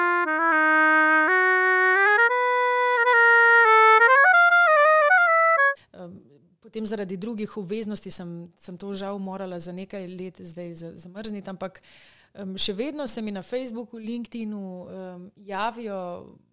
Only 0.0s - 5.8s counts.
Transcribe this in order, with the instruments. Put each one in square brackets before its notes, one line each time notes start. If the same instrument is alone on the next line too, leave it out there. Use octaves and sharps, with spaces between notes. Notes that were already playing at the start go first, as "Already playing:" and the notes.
Already playing: [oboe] F4
D#4
E4
D#4
F#4
G4
G#4
A#4
B4
A#4
B4
A#4
A4
A#4
C5
C#5
F#5
F5
F5
D#5
D5
D#5
D5
F#5
F5
E5
C#5